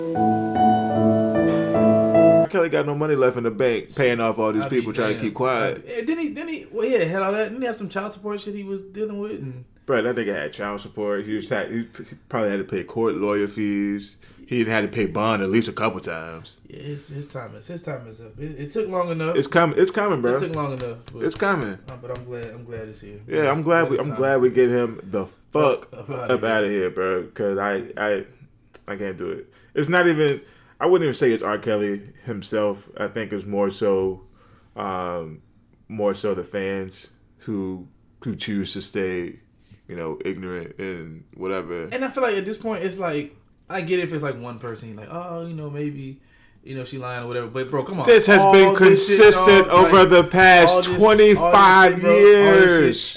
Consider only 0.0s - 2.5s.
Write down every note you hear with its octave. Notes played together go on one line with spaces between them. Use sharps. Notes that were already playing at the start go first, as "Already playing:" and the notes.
Already playing: E3 B4
A2 F#5
A2 F#5
D5
A2 E5
E3 D5
A2 E5
E3 E5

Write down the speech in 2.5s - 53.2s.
Kelly got no money left in the bank paying off all these I'd people trying to keep quiet. Eh, Then he, then he, well, yeah, had all that. Then he had some child support shit he was dealing with, and Bro, that nigga had child support. He was had, he probably had to pay court lawyer fees. He even had to pay bond at least a couple times. yeah, his his time is his time is up. It, it took long enough. It's coming. It's coming, bro. it took long enough. But, It's coming. uh, but I'm glad I'm glad it's here. Yeah, I'm glad we. I'm glad we get him the fuck Up up out of here, bro. Because I, I, I can't do it. It's not even. I wouldn't even say it's R. Kelly himself. I think it's more so, um, more so the fans who who choose to stay, you know, ignorant and whatever. And I feel like at this point, it's like I get if it's like one person, like, oh, you know, maybe, you know, she lying or whatever. But bro, come on, This has All been shit, consistent dog, over like, the past this- all this twenty five shit, bro, years.